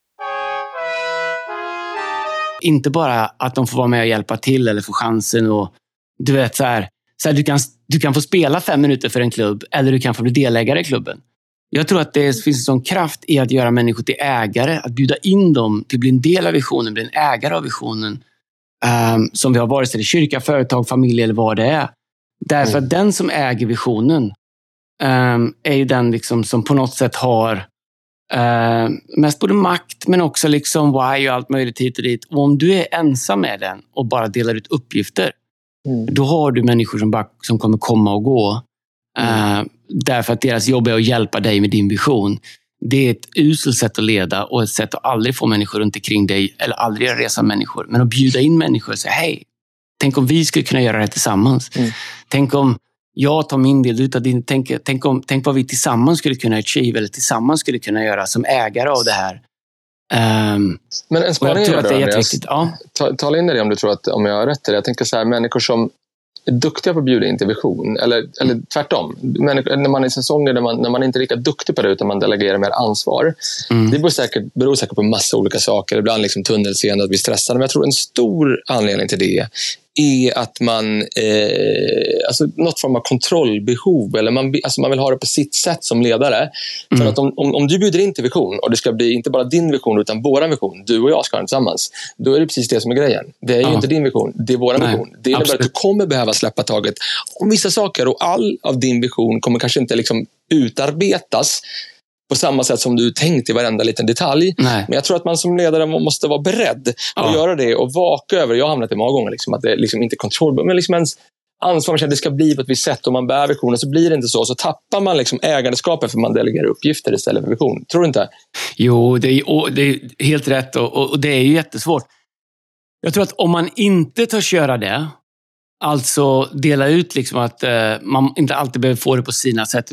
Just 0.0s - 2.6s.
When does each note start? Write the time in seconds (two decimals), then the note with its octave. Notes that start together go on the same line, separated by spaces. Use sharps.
0.19 G#4 C#5 G5 G#5
0.74 B4 E5
1.48 F4 G#4
1.94 D#4 G4 A5
2.24 D#5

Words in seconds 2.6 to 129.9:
Inte bara att de får vara med och hjälpa till eller få chansen. och du vet så här, så här, du, kan, du kan få spela fem minuter för en klubb eller du kan få bli delägare i klubben. Jag tror att det finns en sån kraft i att göra människor till ägare, att bjuda in dem till att bli en del av visionen, bli en ägare av visionen. Um, som vi har vare sig det är kyrka, företag, familj eller vad det är. Därför mm. att den som äger visionen um, är ju den liksom som på något sätt har uh, mest både makt men också liksom why och allt möjligt hit och dit. Och om du är ensam med den och bara delar ut uppgifter, mm. då har du människor som, bara, som kommer komma och gå. Mm. Uh, därför att deras jobb är att hjälpa dig med din vision. Det är ett uselt sätt att leda och ett sätt att aldrig få människor runt omkring dig eller aldrig resa människor. Men att bjuda in människor och säga hej, tänk om vi skulle kunna göra det tillsammans. Mm. Tänk om jag tar min del, du tar din. Tänk, tänk, om, tänk vad vi tillsammans skulle kunna achieve eller tillsammans skulle kunna göra som ägare av det här. Um, Men en spaning jag tror att det är jätteviktigt. Ja. Tala in det om du tror att om jag har rätt i det. Jag tänker så här, människor som är duktiga på att bjuda in till vision. Eller, eller tvärtom. Människor, när man är i säsonger där man, när man inte är lika duktig på det utan man delegerar mer ansvar. Mm. Det beror säkert, beror säkert på massa olika saker. Ibland liksom tunnelseende, att vi stressade. Men jag tror en stor anledning till det är att man... Eh, alltså något form av kontrollbehov. Eller man, alltså man vill ha det på sitt sätt som ledare. Mm. För att om, om, om, du bjuder in till vision och det ska bli inte bara din vision utan vår vision. Du och jag ska ha den tillsammans. Då är det precis det som är grejen. Det är ja. inte din vision, det är vår vision. Det innebär Absolut. att du kommer behöva släppa taget om vissa saker och all av din vision kommer kanske inte liksom utarbetas på samma sätt som du tänkt i varenda liten detalj. Nej. Men jag tror att man som ledare måste vara beredd ja. att göra det och vaka över. Jag har hamnat i många gånger, liksom, att det liksom inte är kontroll, men liksom ens ansvar. Man det ska bli på ett visst sätt och man bär visionen så blir det inte så. Så tappar man liksom ägandeskapet för man delegerar uppgifter istället för vision. Tror du inte? Jo, det är, det är helt rätt och, och, och det är ju jättesvårt. Jag tror att om man inte törs göra det, Alltså dela ut liksom att eh, man inte alltid behöver få det på sina sätt,